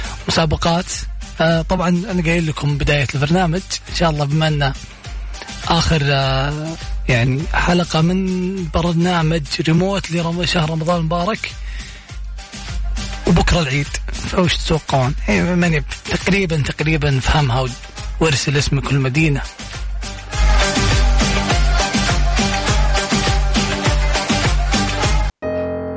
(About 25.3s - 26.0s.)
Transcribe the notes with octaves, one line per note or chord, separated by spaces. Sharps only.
F1 D#5